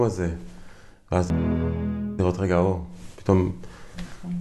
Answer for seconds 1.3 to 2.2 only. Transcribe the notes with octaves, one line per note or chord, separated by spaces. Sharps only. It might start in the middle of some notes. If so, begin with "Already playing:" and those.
Already playing: E2 B2 G#3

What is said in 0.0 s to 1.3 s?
הזה, ואז